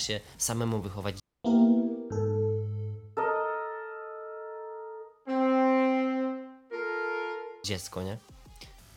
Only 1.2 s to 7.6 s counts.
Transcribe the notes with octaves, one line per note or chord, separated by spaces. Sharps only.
A#3 B3 E4 G4 A#4
G#2 A4
A4 A#4 D#5
C4
F4 A4 A#4